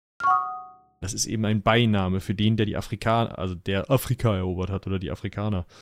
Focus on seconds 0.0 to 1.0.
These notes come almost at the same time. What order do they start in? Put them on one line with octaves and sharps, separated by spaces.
F6 C#6 F#5 D#6